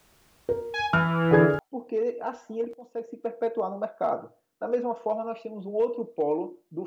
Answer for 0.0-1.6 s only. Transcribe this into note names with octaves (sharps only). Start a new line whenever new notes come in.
A#4
G#5
E3 F6
D3 G#4 G#6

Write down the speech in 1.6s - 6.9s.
porque assim ele consegue se perpetuar no mercado. Da mesma forma, nós temos um outro polo do